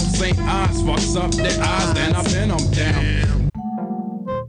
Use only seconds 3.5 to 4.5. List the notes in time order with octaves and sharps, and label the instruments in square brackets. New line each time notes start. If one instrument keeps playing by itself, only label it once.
[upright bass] C#3 G#3 [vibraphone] A3 F#5
[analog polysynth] F3 G3 A#3
[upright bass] D#1 D3 [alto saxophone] C5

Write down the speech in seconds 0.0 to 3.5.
St. Eyes fucks up their eyes, then I pin them down.